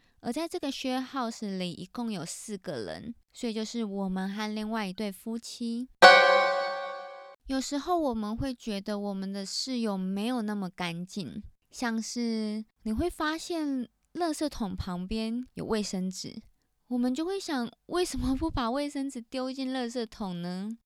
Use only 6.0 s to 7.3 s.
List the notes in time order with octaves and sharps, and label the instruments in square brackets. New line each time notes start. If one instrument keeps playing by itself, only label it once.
[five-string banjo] G4 C5 C#5 F#5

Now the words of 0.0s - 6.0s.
而在这个 share house 里，一共有四个人，所以就是我们和另外一对夫妻。